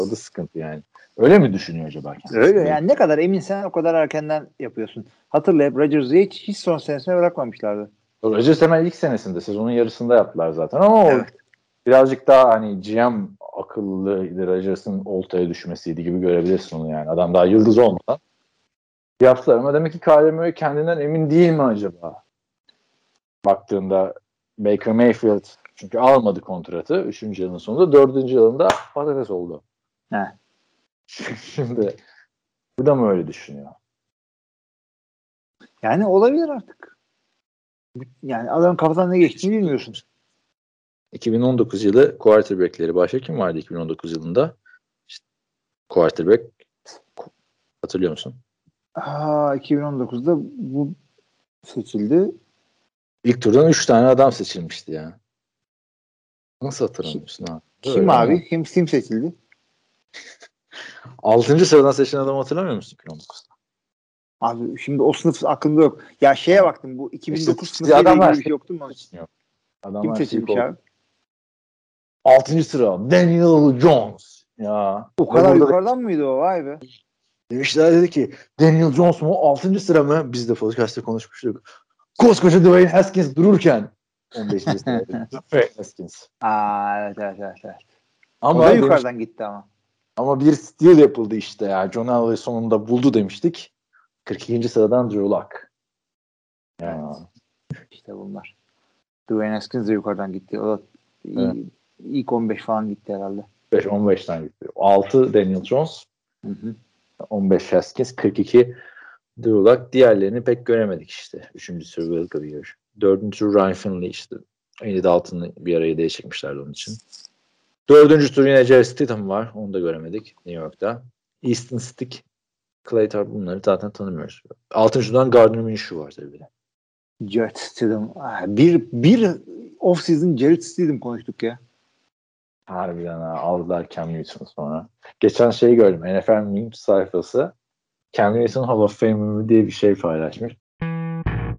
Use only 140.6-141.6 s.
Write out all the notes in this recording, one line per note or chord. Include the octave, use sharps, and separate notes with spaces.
E3
A#1 G#2 B2 D#3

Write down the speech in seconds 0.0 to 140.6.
O da sıkıntı yani. Öyle mi düşünüyor acaba? kendisi? Öyle yani ne kadar eminsen o kadar erkenden yapıyorsun. Hatırla hep Rodgers'ı hiç, hiç son senesine bırakmamışlardı. Rodgers hemen ilk senesinde sezonun yarısında yaptılar zaten ama o Evet. birazcık daha hani GM akıllıydı Rodgers'ın oltaya düşmesiydi gibi görebilirsin onu yani. Adam daha yıldız olmadan yaptılar ama demek ki Kyler Murray kendinden emin değil mi acaba? Baktığında Baker Mayfield çünkü almadı kontratı 3. yılın sonunda 4. yılında patates oldu. He. Şimdi bu da mı öyle düşünüyor? Yani olabilir artık. Yani adamın kafadan ne geçtiğini bilmiyorsun. 2019 yılı quarterback'leri başka kim vardı 2019 yılında? İşte quarterback hatırlıyor musun? Aa, 2019'da bu seçildi. İlk turdan 3 tane adam seçilmişti ya. Nasıl hatırlamıyorsun ha? Kim Öyle abi? ama. Kim, kim seçildi? 6. sıradan seçilen adamı hatırlamıyor musun 2019'da? Abi şimdi o sınıf aklımda yok. Ya şeye baktım bu 2009 İşte sınıfıyla ilgili bir şey yoktu mu? Yok. Adamlar Kim seçilmiş abi? 6. sıra Daniel Jones. Ya. O kadar yukarıdan mıydı o? Vay be. Demişler dedi ki Daniel Jones mu 6. sıra mı? Biz de podcast'ta konuşmuştuk. Koskoca Dwayne Haskins dururken 15. sırada Dwayne Haskins. Aa evet evet evet. evet. Ama o da demiş- yukarıdan gitti ama. Ama bir steal yapıldı işte ya. John Elway sonunda buldu demiştik. 42. sıradan Drew Lock. Ya. İşte bunlar. Dwayne Haskins de yukarıdan gitti. O da iyi- Evet. ilk 15 falan gitti herhalde. 5-15'ten gitti. 6 Daniel Jones, Hı hı. 15 Haskins, 42 Drew Lock. Diğerlerini pek göremedik işte. Üçüncü Survival Career. Dördüncü Ryan Finley işte. Yine de altını bir araya değişikmişlerdi onun için. Dördüncü tur yine Jerry Stidham var. Onu da göremedik New York'ta. Easton Stick, Clay Tarp bunları zaten tanımıyoruz. Altıncı turdan Gardner Minshew var tabii de. Jared Stidham. Ah, Bir, bir off-season Jared Stidham konuştuk ya. Harbiden ha, aldılar Cam Newton'u sonra. Geçen şeyi gördüm. NFL Memes sayfası Cam Newton Hall of Fame diye bir şey paylaşmış.